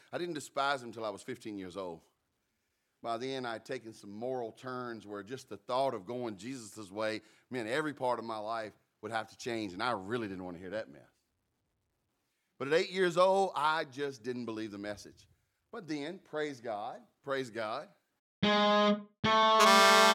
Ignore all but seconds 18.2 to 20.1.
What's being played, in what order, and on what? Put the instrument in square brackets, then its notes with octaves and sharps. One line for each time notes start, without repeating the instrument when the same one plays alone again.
[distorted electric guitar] G#3
A3
[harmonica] G#3
G3